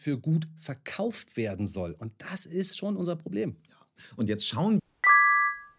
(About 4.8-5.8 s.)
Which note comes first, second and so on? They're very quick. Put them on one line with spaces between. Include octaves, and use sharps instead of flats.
B6 D6 G#6